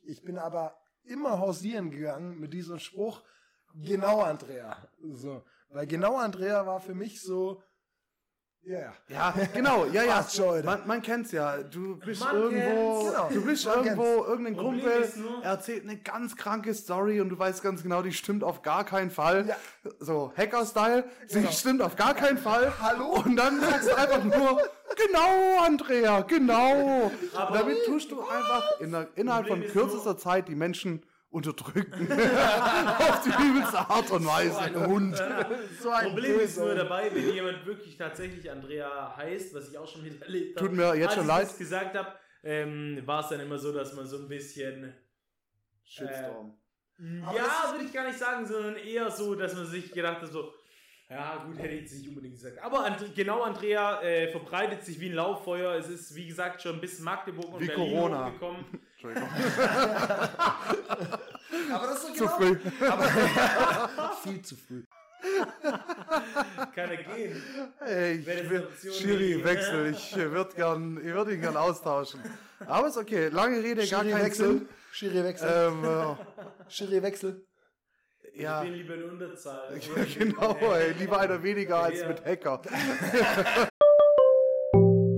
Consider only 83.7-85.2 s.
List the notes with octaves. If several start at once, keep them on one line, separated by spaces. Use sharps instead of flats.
D5
D5
C5
A2 F3 G4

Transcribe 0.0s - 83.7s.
Ich bin aber immer hausieren gegangen mit diesem Spruch, genau Andrea. So. Weil genau Andrea war für mich so, ja, ja. Ja, genau, ja, ja. Schon, Man, man kennt's ja. Du bist Man irgendwo, kennt's. Genau, du bist man irgendwo, irgendein Problem Kumpel ist nur- erzählt eine ganz kranke Story und du weißt ganz genau, die stimmt auf gar keinen Fall. Ja. So, Hacker-Style, sie Genau. stimmt auf gar keinen Fall. Hallo? Und dann sagst du einfach nur, genau, Andrea, genau. Aber- und damit tust du einfach in der, innerhalb von Problem ist kürzester Zeit die Menschen unterdrücken. auf die übelste Art und Weise. ein Hund. so ein Problem ist böser nur dabei, wenn jemand wirklich tatsächlich Andrea heißt, was ich auch schon wieder erlebt habe. Tut mir jetzt als schon ich leid. das gesagt habe, ähm, war es dann immer so, dass man so ein bisschen, Shitstorm. ja, würde ich gar nicht sagen, sondern eher so, dass man sich gedacht hat, so, ja, gut, hätte ich jetzt nicht unbedingt gesagt. Aber And genau, Andrea äh, verbreitet sich wie ein Lauffeuer. Es ist, wie gesagt, schon bis Magdeburg und Wie Berlin Corona. hochgekommen. Entschuldigung. Aber das ist so Zu genau. früh. Viel zu früh. Kann er gehen. Ey, ich will, Schiri, wechsel. Ich würde gern, ich würde ihn gern austauschen. Aber ist okay. Lange Rede, gar Schiri keinen Wechsel. Sinn. Schiri Wechsel. Ähm, äh, Schiri Wechsel. ja, Ich bin lieber in Unterzahl. genau. Ey, lieber einer weniger als mit Hacker.